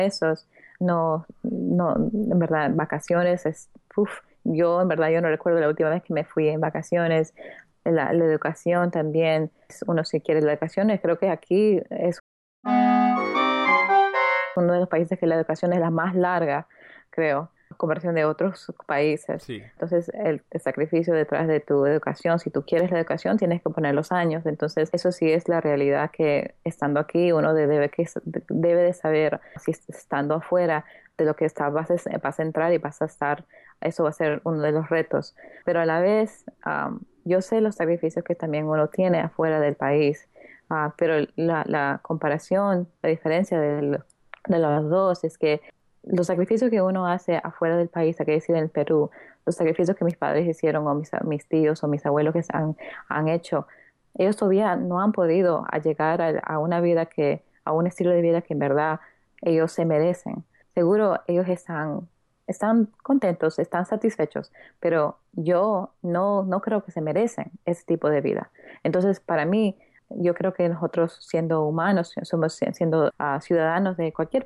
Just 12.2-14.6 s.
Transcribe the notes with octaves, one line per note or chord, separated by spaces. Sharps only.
G#3 B3
G#2 F#4 A#4 C#6
C3 C4 D#4 D5 D6
F#3 G3 G#5 C6
G4 G5
C5 C#5 E5 F#5 A#5 C6